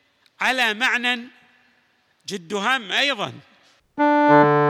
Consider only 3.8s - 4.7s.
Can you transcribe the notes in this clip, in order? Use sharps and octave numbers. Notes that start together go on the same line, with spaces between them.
D4
D3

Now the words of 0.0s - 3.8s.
على معنى جد هام أيضا